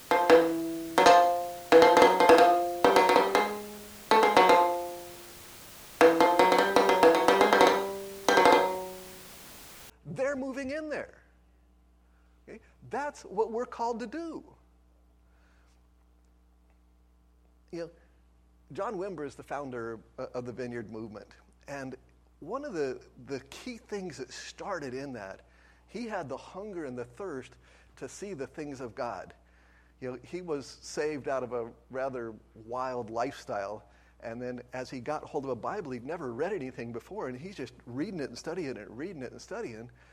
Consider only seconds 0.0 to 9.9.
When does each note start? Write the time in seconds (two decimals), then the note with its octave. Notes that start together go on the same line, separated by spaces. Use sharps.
0.11 F3
0.30 E3
0.98 F#3
1.06 F3
1.72 E3
1.82 F3
1.97 F3
2.02 F#3
2.20 F3
2.29 E3
2.38 F3
2.84 G3
2.96 F#3
3.09 F#3
3.16 G3
3.35 G#3
4.11 A3
4.23 G#3
4.37 F#3
4.49 F3
6.01 E3
6.20 F3
6.39 F#3
6.52 F#3
6.58 G3
6.76 G3
6.89 F#3
7.03 E3
7.15 F#3
7.28 G3
7.41 G#3
7.53 G3
7.61 F#3
7.67 G3
8.28 G3
8.37 F#3
8.45 F3
8.52 F#3